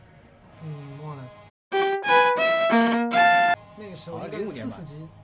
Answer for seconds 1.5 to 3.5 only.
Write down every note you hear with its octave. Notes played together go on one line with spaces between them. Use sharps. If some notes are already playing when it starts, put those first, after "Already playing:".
G4
B4 G#5
E5
A#3
F5 A5